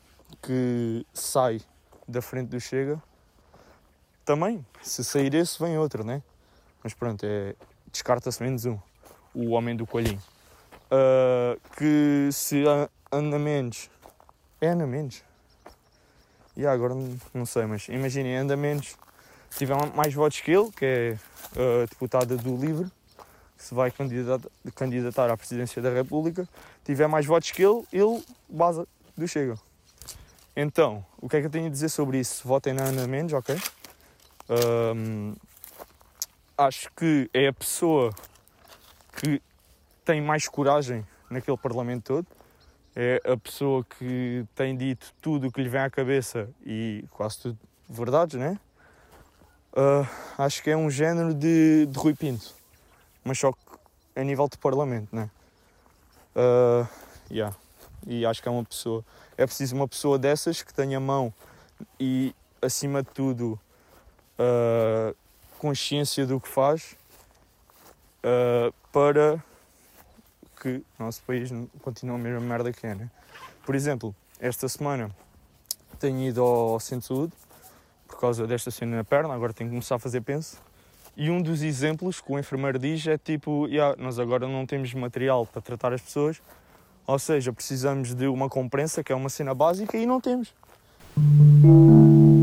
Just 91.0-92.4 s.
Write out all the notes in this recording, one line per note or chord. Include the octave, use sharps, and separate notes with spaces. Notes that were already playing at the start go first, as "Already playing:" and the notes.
D3
D3
E4
A3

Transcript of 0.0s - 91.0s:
que sai da frente do Chega, também, se sair esse, vem outro, né? Mas pronto, é, descarta-se menos um, o Homem do Coelhinho. Uh, que se anda menos, é anda menos. E yeah, agora não sei, mas imaginem, anda menos, tiver mais votos que ele, que é a deputada do Livre, que se vai candidatar, candidatar à presidência da República, tiver mais votos que ele, ele base do Chega. Então, o que é que eu tenho a dizer sobre isso? Votem na Ana Mendes, ok? Acho que é a pessoa que tem mais coragem naquele Parlamento todo. É a pessoa que tem dito tudo o que lhe vem à cabeça e quase tudo verdades, né? Uh, acho que é um género de, de Rui Pinto, mas só que a nível de Parlamento, né? Uh, yeah. E acho que é uma pessoa. É preciso uma pessoa dessas que tenha mão e, acima de tudo, uh, consciência do que faz uh, para que o nosso país continue a mesma merda que é. Né? Por exemplo, esta semana tenho ido ao centro de saúde por causa desta cena na perna, agora tenho que começar a fazer penso. E um dos exemplos que o enfermeiro diz é tipo: yeah, nós agora não temos material para tratar as pessoas, ou seja, precisamos de uma comprensa, que é uma cena básica, e não temos.